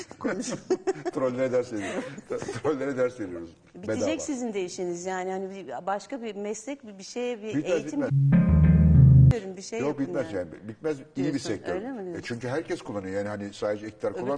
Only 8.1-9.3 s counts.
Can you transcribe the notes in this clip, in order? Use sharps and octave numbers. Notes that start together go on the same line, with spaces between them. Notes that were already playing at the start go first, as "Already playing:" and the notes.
Already playing: C#3
F3 G#3
D#2
F3 G#3
C3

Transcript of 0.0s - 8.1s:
konuşuyorum. Trollere ders veriyoruz. Trollere ders veriyoruz. Bitecek Bedava. sizin de işiniz yani. Hani bir- başka bir meslek, bir bir şeye bir Bitmez, eğitim bitmez.